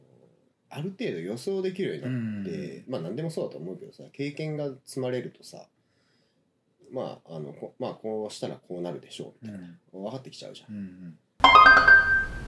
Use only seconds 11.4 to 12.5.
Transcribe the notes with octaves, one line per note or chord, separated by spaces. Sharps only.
C6
D#6
G6
F#6
G6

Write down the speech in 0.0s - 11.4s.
ある程度予想できるようになって、まあ何でもそうだと思うけどさ経験が積まれるとさまああのこまあこうしたらこうなるでしょうみたいな、分かってきちゃうじゃん。うん